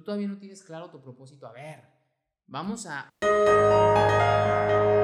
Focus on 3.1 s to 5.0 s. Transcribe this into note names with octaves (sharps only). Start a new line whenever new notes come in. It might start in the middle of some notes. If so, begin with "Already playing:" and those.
G#3 D#5
G#1 D#5
F3 A#5
G#1 G#5
D#5
G#2 F5
G#2
G#3 D#5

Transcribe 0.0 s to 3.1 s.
todavía no tienes claro tu propósito, a ver, Vamos a